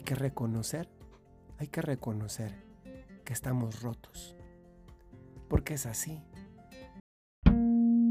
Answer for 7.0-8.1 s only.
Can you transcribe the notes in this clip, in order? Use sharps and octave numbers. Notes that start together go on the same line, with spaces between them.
A#3